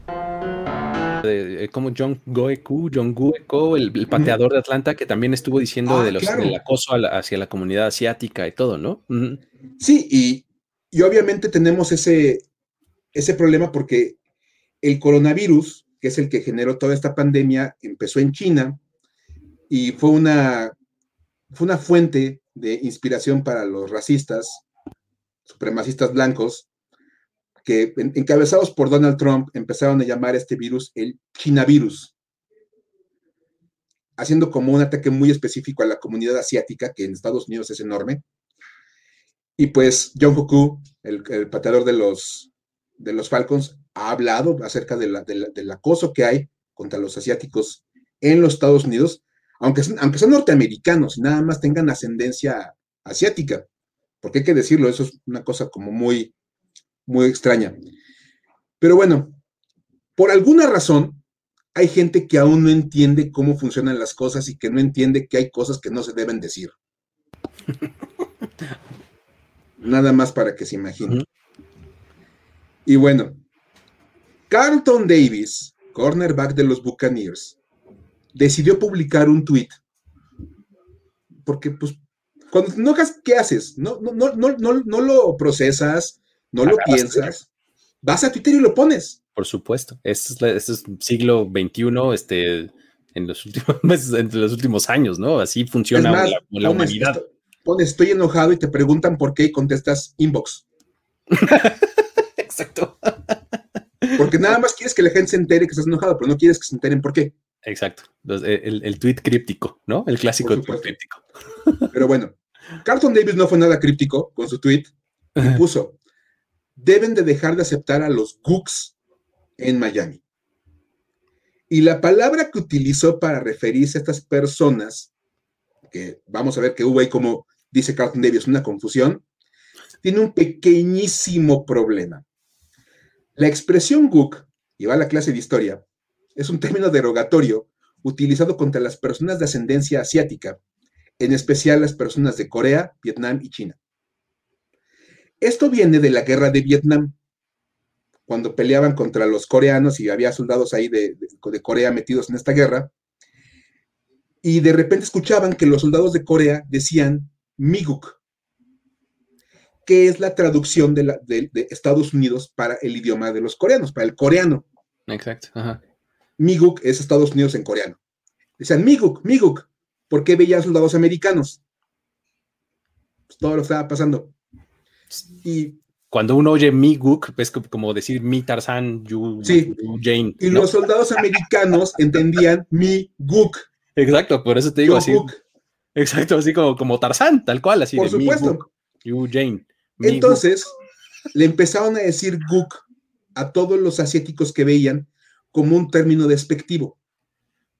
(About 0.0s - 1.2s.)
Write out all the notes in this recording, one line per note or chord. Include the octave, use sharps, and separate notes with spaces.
F3
F#3
D2
E3